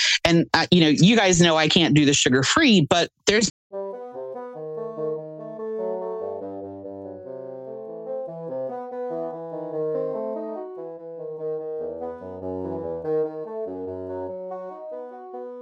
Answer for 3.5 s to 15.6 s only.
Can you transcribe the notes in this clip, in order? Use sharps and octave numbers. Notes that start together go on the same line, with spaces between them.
G3
B3
C3
B3
D#3
A3
D#3
D#3
A3
A3
F#3
A3
G2
G2
G2
G2
F#3
C3
C4
A3
E3
C4
E3
C3
B3
B3
E3
E3
D#3
D#3
C4
A3
D#4
F#4
E3
E3
D#3
D#3
D#3
E2
B3
F#2
F#2
E3
E2
D#3
D#3
A3
F#2
F#2
F#3
F#3
F#4
D#4
B3
F#4
B3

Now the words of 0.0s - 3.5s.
And, uh, you know, you guys know I can't do the sugar free, but there's